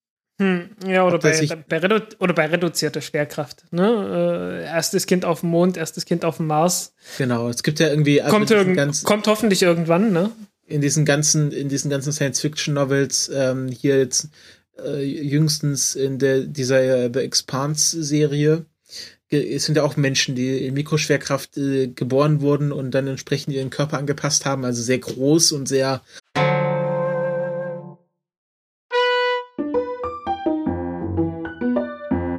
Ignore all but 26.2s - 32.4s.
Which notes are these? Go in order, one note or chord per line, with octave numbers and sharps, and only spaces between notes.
D3 F3 F#3 C5
B4
D4
B4
D6
G5
D#4
F2
F#1
E3
F#6
B3
D5
F2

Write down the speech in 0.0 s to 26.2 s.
Hm, ja, oder bei, bei, redu oder bei reduzierter Schwerkraft. Ne? Äh, erstes Kind auf dem Mond, erstes Kind auf dem Mars. Genau. Es gibt ja irgendwie also kommt, irgend, ganzen- kommt hoffentlich irgendwann, ne? in diesen ganzen, in diesen ganzen Science-Fiction-Novels, ähm, hier jetzt äh, jüngstens in der dieser äh, The Expanse-Serie, es sind ja auch Menschen, die in Mikroschwerkraft äh, geboren wurden und dann entsprechend ihren Körper angepasst haben, also sehr groß und sehr